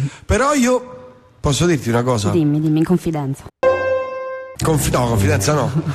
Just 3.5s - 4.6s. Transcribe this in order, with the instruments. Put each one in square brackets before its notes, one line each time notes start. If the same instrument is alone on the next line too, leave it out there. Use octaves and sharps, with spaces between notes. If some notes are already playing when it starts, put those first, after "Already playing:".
[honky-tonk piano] C5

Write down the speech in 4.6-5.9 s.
Confi- no, confidenza no.